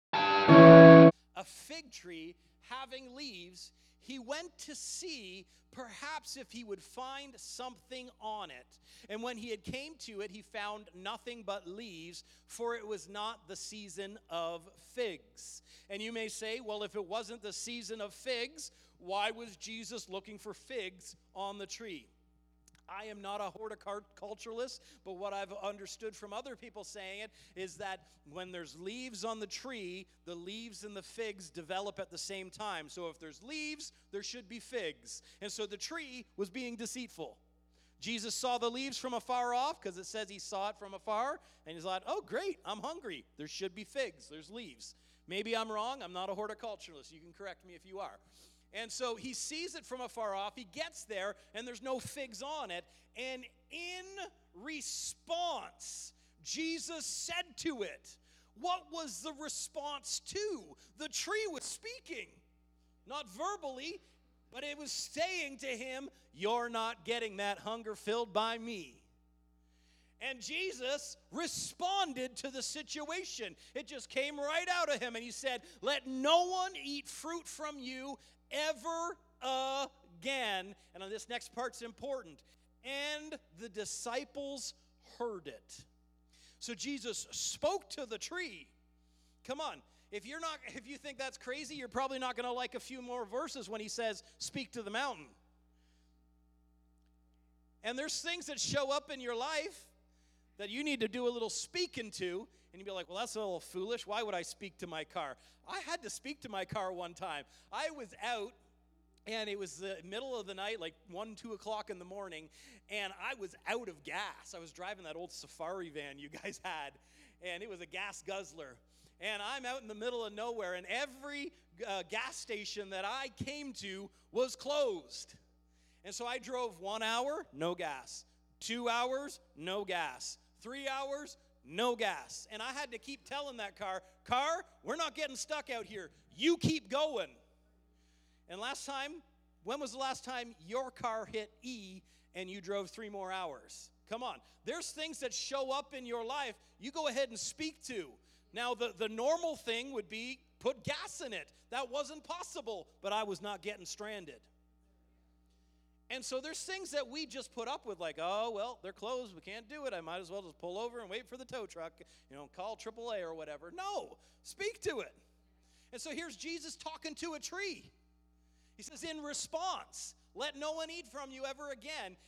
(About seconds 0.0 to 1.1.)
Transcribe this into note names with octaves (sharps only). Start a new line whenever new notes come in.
G4 A5
F2 E3 C#4 C#5 E5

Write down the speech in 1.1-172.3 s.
a fig tree having leaves, he went to see perhaps if he would find something on it. And when he had came to it, he found nothing but leaves, for it was not the season of figs. And you may say, well, if it wasn't the season of figs, why was Jesus looking for figs on the tree? I am not a horticulturalist, but what I've understood from other people saying it is that when there's leaves on the tree, the leaves and the figs develop at the same time. So if there's leaves, there should be figs. And so the tree was being deceitful. Jesus saw the leaves from afar off because it says he saw it from afar, and he's like, oh, great, I'm hungry. There should be figs, there's leaves. Maybe I'm wrong. I'm not a horticulturalist. You can correct me if you are. And so he sees it from afar off. He gets there, and there's no figs on it. And in response, Jesus said to it, What was the response to? The tree was speaking, not verbally, but it was saying to him, You're not getting that hunger filled by me. And Jesus responded to the situation. It just came right out of him. And he said, Let no one eat fruit from you ever again. And on this next part's important. And the disciples heard it. So Jesus spoke to the tree. Come on. If you're not if you think that's crazy, you're probably not going to like a few more verses when he says speak to the mountain. And there's things that show up in your life that you need to do a little speaking to and you'd be like, well, that's a little foolish. Why would I speak to my car? I had to speak to my car one time. I was out and it was the middle of the night like 1 2 o'clock in the morning and i was out of gas i was driving that old safari van you guys had and it was a gas guzzler and I'm out in the middle of nowhere, and every uh, gas station that I came to was closed. And so I drove one hour, no gas. Two hours, no gas. Three hours, no gas. And I had to keep telling that car, car, we're not getting stuck out here. You keep going. And last time, when was the last time your car hit E and you drove three more hours? Come on. There's things that show up in your life you go ahead and speak to. Now, the, the normal thing would be put gas in it. That wasn't possible, but I was not getting stranded. And so there's things that we just put up with, like, oh, well, they're closed. We can't do it. I might as well just pull over and wait for the tow truck, you know, call AAA or whatever. No, speak to it. And so here's Jesus talking to a tree. He says, in response, let no one eat from you ever again.